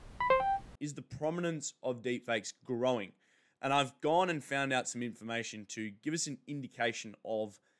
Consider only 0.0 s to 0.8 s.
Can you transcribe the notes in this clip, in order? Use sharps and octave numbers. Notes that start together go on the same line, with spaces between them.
B5
C5
G5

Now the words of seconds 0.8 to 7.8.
Is the prominence of deepfakes growing? And I've gone and found out some information to give us an indication of